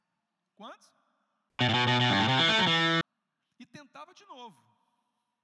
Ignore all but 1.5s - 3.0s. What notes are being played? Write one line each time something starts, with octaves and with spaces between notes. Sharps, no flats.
B2
A2
B2
B2
B2
G2
A2
C3
E3
A3
F#3
E3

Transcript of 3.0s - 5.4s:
E tentava de novo.